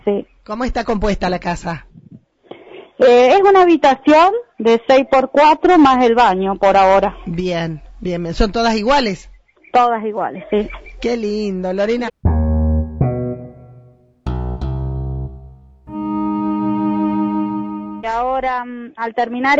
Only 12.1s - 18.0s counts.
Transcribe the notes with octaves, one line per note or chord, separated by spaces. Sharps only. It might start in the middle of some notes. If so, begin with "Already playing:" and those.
D#2
B2
B1
C2
G#3 D#4